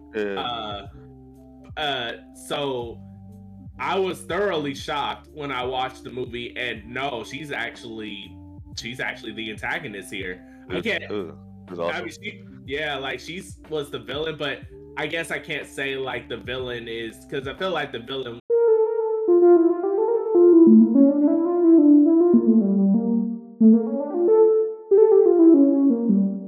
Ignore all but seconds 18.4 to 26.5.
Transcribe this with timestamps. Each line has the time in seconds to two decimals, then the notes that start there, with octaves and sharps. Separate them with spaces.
18.50 A#4
18.68 A4
18.87 A#4
19.00 A4
19.28 F4
19.42 F4
19.57 E4
19.70 F4
19.83 G4
19.98 A4
20.08 A#4
20.16 A4
20.35 F4
20.53 E4
20.67 A3
20.80 A#3
20.95 C#4
21.08 D4
21.21 D4
21.28 E4
21.45 F4
21.64 E4
21.78 D4
22.06 E4
22.20 F4
22.34 A#3
22.47 A3
22.61 G3
22.76 G3
22.94 A#3
23.61 A3
23.73 A#3
23.87 C#4
24.00 D4
24.10 G4
24.14 F4
24.28 A4
24.91 G4
24.98 A4
25.12 G4
25.26 F4
25.39 E4
25.54 C#4
25.72 C#4
25.90 A#3
26.09 G3